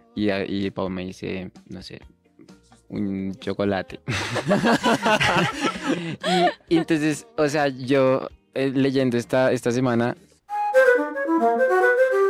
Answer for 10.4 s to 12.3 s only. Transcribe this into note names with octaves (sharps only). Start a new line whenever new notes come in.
G#5
C5
B4
D4
C#5
E4
A#3
C5
F#4
B4
C5
G4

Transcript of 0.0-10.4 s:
Y, y Pau me dice, no sé, un chocolate. y, y entonces, o sea, yo eh, leyendo esta, esta semana,